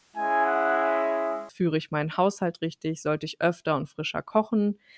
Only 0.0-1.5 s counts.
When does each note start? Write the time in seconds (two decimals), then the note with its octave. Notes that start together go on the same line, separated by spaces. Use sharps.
0.16 G#3 C#4 E4 G#5
0.46 F#5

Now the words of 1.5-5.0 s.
Führe ich meinen Haushalt richtig? Sollte ich öfter und frischer kochen?